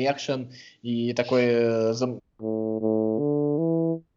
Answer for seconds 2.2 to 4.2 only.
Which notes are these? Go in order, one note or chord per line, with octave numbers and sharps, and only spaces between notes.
A2
A2
D3
E3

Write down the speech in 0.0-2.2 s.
экшен и такой, э,